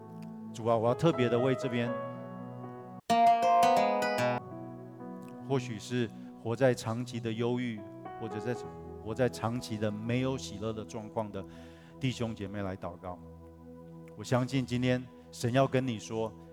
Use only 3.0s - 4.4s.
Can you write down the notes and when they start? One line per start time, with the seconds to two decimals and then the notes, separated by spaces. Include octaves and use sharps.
3.10 A#3
3.26 A#3
3.42 C5
3.63 B3
3.77 G#3
4.02 B4
4.18 B2